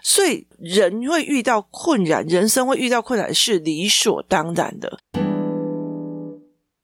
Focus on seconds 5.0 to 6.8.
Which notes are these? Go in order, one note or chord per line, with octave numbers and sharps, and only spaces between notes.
E3 G3 G#3 B3 D4 E4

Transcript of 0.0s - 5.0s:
所以人会遇到困难，人生会遇到困难是理所当然的。